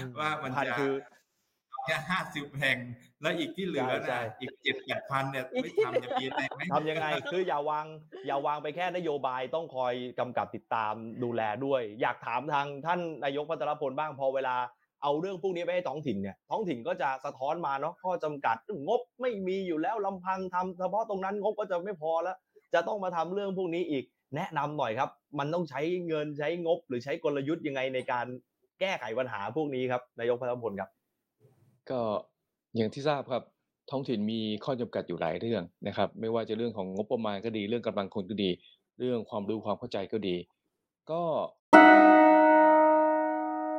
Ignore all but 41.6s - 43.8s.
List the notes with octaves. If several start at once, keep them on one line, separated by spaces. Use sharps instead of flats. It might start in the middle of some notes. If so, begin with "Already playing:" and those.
D#4 E5 F#5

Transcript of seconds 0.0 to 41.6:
ว่ามันจะแค่ห้าสิบแห่งแล้วอีกที่เหลือใช่นะอีกเจ็ดแปดพันเนี่ยไม่ทำจะมีอะไรไหมทำยังไงคืออย่าวางอย่าวางไปแค่นโยบายต้องคอยกำกับติดตามดูแลด้วย อยากถามทางท่านนายกพัทรพลบ้างพอเวลาเอาเรื่องพวกนี้ไปให้ท้องถิ่นเนี่ยท้องถิ่นก็จะสะท้อนมาเนาะข้อจำกัดงบไม่มีอยู่แล้วลำพังทำเฉพาะตรงนั้นงบก็จะไม่พอแล้วจะต้องมาทำเรื่องพวกนี้อีกแนะนำหน่อยครับมันต้องใช้เงินใช้งบ หรือใช้กลยุทธ์ยังไงในการแก้ไขปัญหาพวกนี้ครับนายกพัทรพลครับก็อย่างที่ทราบครับท้องถิ่นมีข้อจำกัดอยู่หลายเรื่องนะครับ ไม่ว่าจะเรื่องของงบประมาณก็ดี เรื่องกำลังคนก็ดีเรื่องความรู้ความเข้าใจก็ดีก็